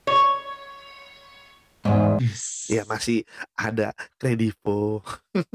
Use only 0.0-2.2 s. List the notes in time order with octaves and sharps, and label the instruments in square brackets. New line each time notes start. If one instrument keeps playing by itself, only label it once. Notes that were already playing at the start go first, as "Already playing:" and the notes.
[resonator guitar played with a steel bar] C#5
[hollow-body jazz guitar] E2 G#2